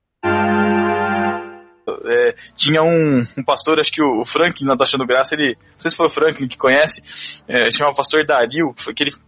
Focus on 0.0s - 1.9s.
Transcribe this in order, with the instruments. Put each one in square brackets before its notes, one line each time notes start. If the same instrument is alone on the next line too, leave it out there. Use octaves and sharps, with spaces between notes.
[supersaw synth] G2 G#3 F4 G5 A5 F6